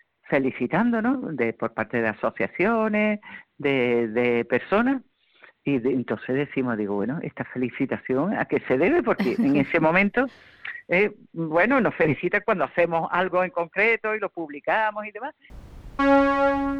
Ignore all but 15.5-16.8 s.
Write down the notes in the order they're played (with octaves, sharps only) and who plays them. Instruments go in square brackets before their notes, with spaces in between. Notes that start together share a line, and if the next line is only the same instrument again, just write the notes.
[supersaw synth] C#4